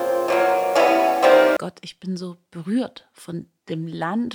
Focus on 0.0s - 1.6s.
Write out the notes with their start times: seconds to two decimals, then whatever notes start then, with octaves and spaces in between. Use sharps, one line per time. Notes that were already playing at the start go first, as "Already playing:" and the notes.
Already playing: C#3 F3 A#3 C4
0.28 B2 F#3 A#3
0.75 E3 G3 B3 C#4
1.22 D#3 G3 A#3 C4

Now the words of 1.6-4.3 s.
Gott, ich bin so berührt von dem Land,